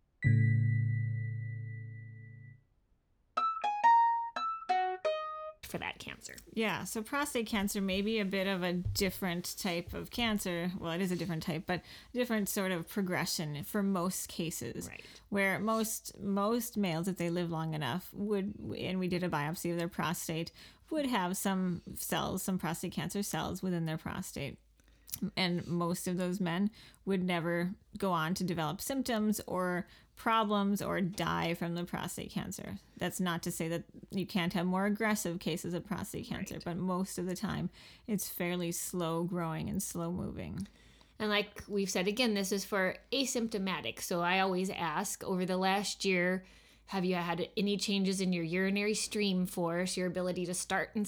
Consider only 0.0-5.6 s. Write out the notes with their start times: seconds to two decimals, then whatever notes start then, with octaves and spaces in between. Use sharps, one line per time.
0.23 A2 C#3 B6
3.37 E6
3.64 G#5
3.84 A#5
4.36 E6
4.69 F#4
5.05 D#5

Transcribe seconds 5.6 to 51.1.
for that cancer. Yeah, so prostate cancer may be a bit of a different type of cancer. Well, it is a different type, but different sort of progression for most cases. Right. Where most most males, if they live long enough, would and we did a biopsy of their prostate, would have some cells, some prostate cancer cells within their prostate. And most of those men would never go on to develop symptoms or problems or die from the prostate cancer. That's not to say that you can't have more aggressive cases of prostate cancer, but most of the time it's fairly slow growing and slow moving. And like we've said again, this is for asymptomatic. So I always ask over the last year, have you had any changes in your urinary stream force, your ability to start and